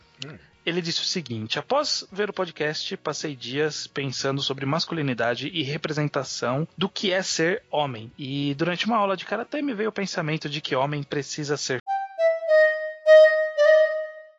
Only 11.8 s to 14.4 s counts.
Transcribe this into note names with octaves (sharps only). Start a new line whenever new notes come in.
G5
E5
D#5
D#5
D5
D#5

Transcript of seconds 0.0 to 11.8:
Hum. Ele disse o seguinte: após ver o podcast, passei dias pensando sobre masculinidade e representação do que é ser homem. E durante uma aula de karatê me veio o pensamento de que homem precisa ser